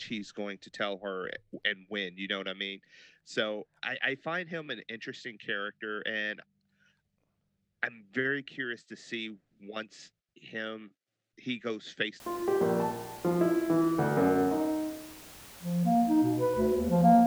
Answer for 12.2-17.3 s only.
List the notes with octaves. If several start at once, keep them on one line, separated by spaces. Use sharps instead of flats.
F4
G4
A#1
A5
F3
E4
E3
D2
F#2
D#4
F3
A#3
D#4
B2
B4
D2
D#2
F3
A#3